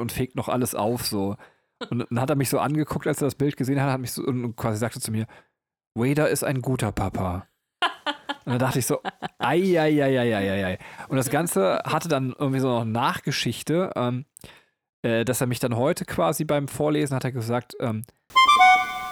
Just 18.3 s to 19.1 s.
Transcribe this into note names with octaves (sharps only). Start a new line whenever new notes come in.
C6
D6
F#5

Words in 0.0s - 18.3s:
und fegt noch alles auf so. Und dann hat er mich so angeguckt, als er das Bild gesehen hat, hat mich so und quasi sagte zu mir, Vader ist ein guter Papa. Und dann dachte ich so, ei, ei, ei, ei, ei, ei. Und das Ganze hatte dann irgendwie so noch Nachgeschichte, ähm, äh, dass er mich dann heute quasi beim Vorlesen hat er gesagt, ähm,